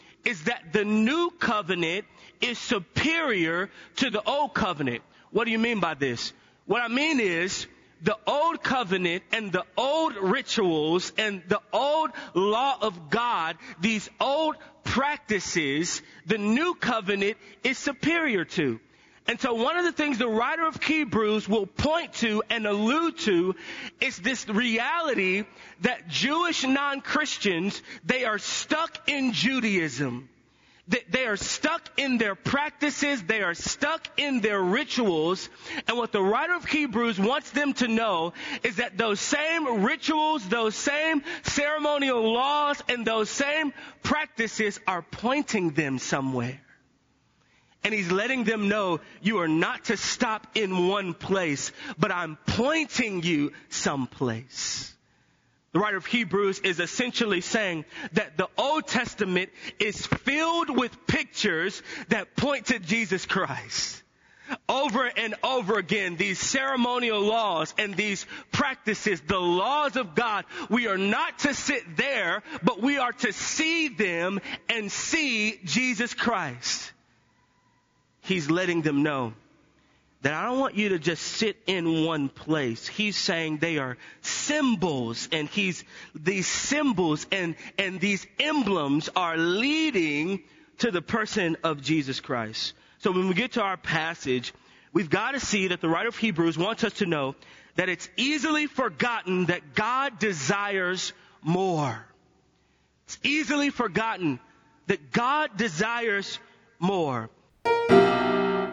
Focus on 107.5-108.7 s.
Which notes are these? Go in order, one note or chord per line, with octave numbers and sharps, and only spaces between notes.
A#4
B1 C3 F4